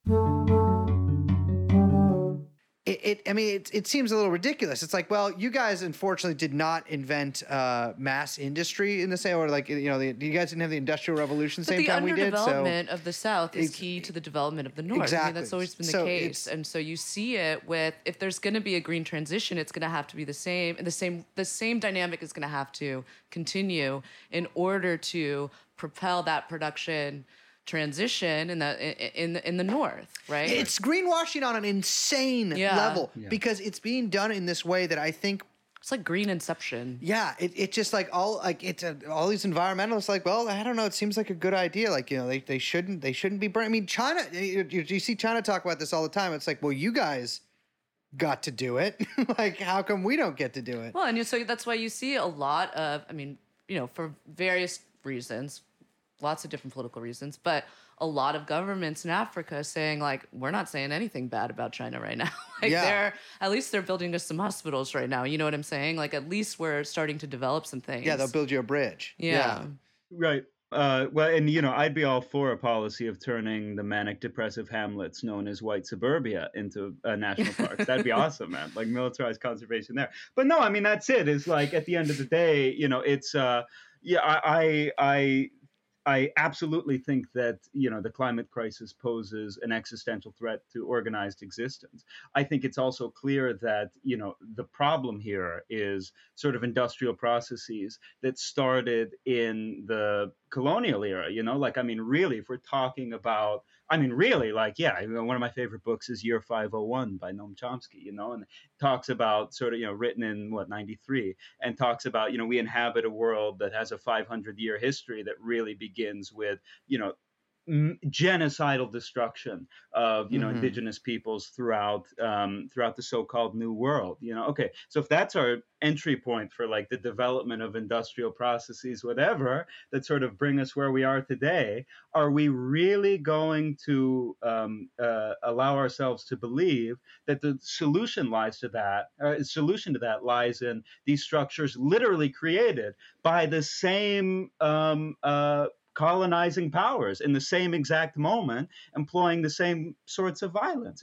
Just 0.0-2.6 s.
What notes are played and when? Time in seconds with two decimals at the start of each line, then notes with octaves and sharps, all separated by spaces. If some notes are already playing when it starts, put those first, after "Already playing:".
0.06 F#2 A3
0.26 D3
0.47 F#2 A3
0.67 F#3
0.87 F#2
1.08 D3
1.28 F#2
1.48 F#3
1.69 F#2 G3
1.89 D3 G3
2.09 F#3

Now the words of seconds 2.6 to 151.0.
it, it i mean it, it seems a little ridiculous it's like well you guys unfortunately did not invent uh, mass industry in the same or like you know the, you guys didn't have the industrial revolution the But same the time we did so underdevelopment of the South is key to the development of the North. I mean, Exactly. that's always been the So case. And so you see it with if there's going to be a green transition, it's going to have to be the same, and the same the same dynamic is going to have to continue in order to propel that production transition in the in in, in the North, right? it's greenwashing on an insane Yeah. level because it's being done in this way that i think It's like green inception. Yeah, it, it just like all like it's a, all these environmentalists like, well, I don't know. It seems like a good idea. Like you know, they, they shouldn't they shouldn't be burning. I mean, China. You, you you see China talk about this all the time. It's like, well, you guys got to do it. like, how come we don't get to do it? Well, and you- so that's why you see a lot of, I mean, you know, for various reasons, lots of different political reasons, but a lot of governments in Africa saying like, we're not saying anything bad about China right now. like Yeah. they're at least they're building us some hospitals right now. You know what I'm saying? Like at least we're starting to develop some things. yeah, they'll build you a bridge. Yeah. Right. Uh, well, and you know, I'd be all for a policy of turning the manic depressive hamlets known as white suburbia into uh, national parks. That'd be awesome, man. Like militarized conservation there. But no, I mean that's it. Is like at the end of the day, you know, it's uh, yeah, I, I, I I absolutely think that you know the climate crisis poses an existential threat to organized existence. I think it's also clear that you know the problem here is sort of industrial processes that started in the colonial era. You know, like I mean, really, if we're talking about, I mean, really, like yeah, one of my favorite books is Year Five Hundred One by Noam Chomsky. You know, and talks about sort of you know written in what ninety three, and talks about you know we inhabit a world that has a five hundred year history that really begins with you know m- genocidal destruction of you know Mhm. indigenous peoples throughout um, throughout the so-called new world you know okay so if that's our entry point for like the development of industrial processes whatever that sort of bring us where we are today are we really going to um, uh, allow ourselves to believe that the solution lies to that uh, solution to that lies in these structures literally created by the same um, uh, colonizing powers in the same exact moment, employing the same sorts of violence.